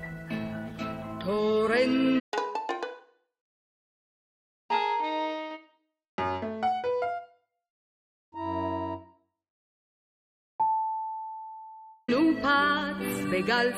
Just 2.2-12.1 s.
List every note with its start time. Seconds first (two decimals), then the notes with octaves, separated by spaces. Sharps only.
2.33 G#3 B4
2.55 A5
2.69 F4 G5
2.83 B4
4.70 G#4 A#4 A5 A#5
5.01 D#4
6.18 F#2
6.42 A3
6.63 F#5
6.84 B4
7.02 F5
8.35 F#2 E4 A#5
10.60 A5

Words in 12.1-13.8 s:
נופץ בגל